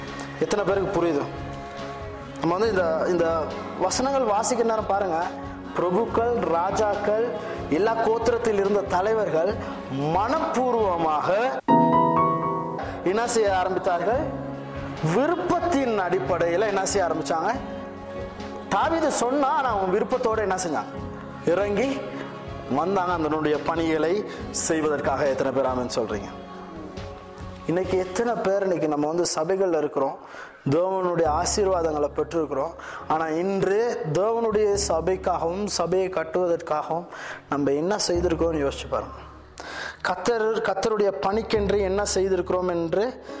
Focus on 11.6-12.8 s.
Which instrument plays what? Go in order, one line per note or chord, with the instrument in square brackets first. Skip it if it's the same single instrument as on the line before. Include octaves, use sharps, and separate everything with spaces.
[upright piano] C#3 E3 B3 A#5
B5
C#6
C#6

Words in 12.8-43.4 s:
என்ன செய்ய ஆரம்பித்தார்கள்? விருப்பத்தின் அடிப்படையில் என்ன செய்ய ஆரம்பித்தாங்க தாவித சொன்னால் நான் அவன் விருப்பத்தோடு என்ன செஞ்சாங்க? இறங்கி வந்தாங்க அதனுடைய பணிகளை செய்வதற்காக எத்தனை பேர் ஆமென் சொல்றீங்க? இன்னைக்கு எத்தனை பேர் இன்னைக்கு நம்ம வந்து சபைகளில் இருக்கிறோம் தேவனுடைய ஆசீர்வாதங்களை பெற்றிருக்கிறோம் ஆனால் இன்று தேவனுடைய சபைக்காகவும் சபையை கட்டுவதற்காகவும் நம்ம என்ன செய்திருக்கிறோம்னு யோசிச்சு பாருங்க. கத்தர் கத்தருடைய பணிக்கென்று என்ன செய்திருக்கிறோம் என்று